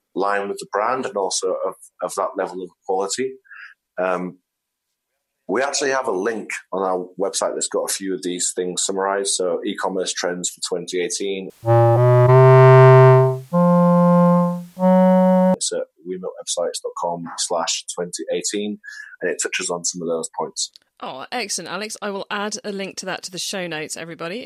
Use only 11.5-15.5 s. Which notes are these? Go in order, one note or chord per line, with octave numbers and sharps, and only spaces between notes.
A#2
B2
C3
F3
F#3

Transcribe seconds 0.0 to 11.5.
line with the brand and also of, of that level of quality. Um, we actually have a link on our website that's got a few of these things summarized. So e-commerce trends for 2018.